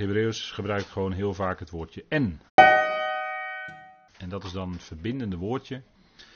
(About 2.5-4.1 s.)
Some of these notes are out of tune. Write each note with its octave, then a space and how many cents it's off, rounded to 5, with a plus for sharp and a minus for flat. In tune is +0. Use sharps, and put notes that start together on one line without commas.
D#5 +0 F#5 +25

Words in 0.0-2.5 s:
Hebreeuws gebruikt gewoon heel vaak het woordje en.